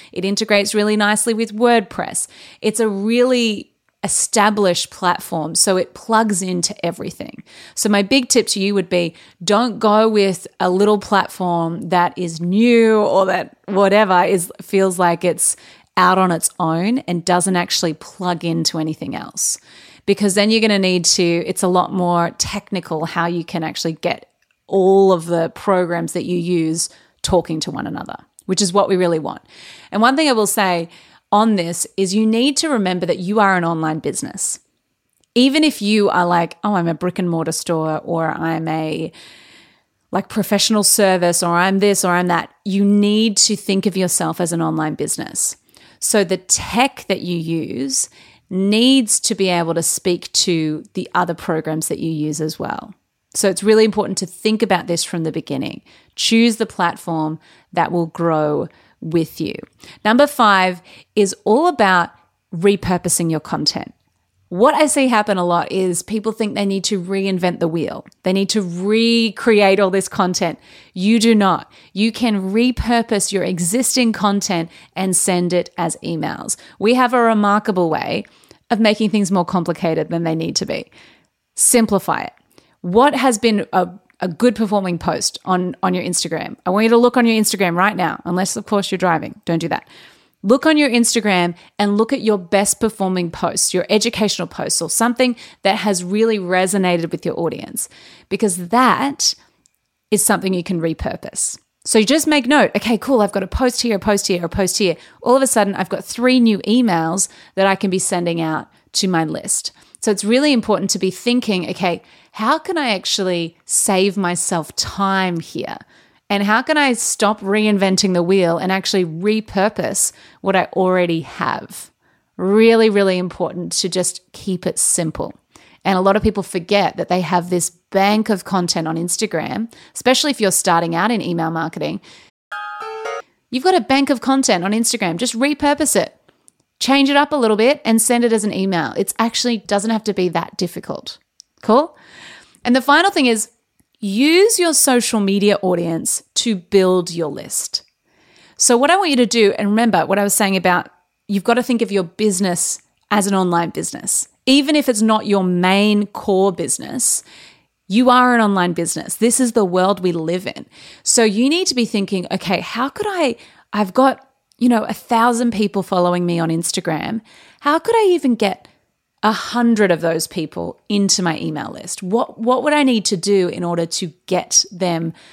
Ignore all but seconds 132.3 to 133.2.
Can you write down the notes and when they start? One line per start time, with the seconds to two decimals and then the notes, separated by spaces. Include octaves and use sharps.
132.52 G#5 D#6 F6 G6 G#6
132.80 A4 G5 E6
133.05 A#4 C#5 F5 F#5 D#6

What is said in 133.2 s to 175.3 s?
You've got a bank of content on Instagram, just repurpose it. Change it up a little bit and send it as an email. It actually doesn't have to be that difficult. Cool? And the final thing is use your social media audience to build your list. So, what I want you to do, and remember what I was saying about you've got to think of your business as an online business. Even if it's not your main core business, you are an online business. This is the world we live in. So, you need to be thinking, okay, how could I? I've got, you know, a thousand people following me on Instagram. How could I even get a hundred of those people into my email list? What what would I need to do in order to get them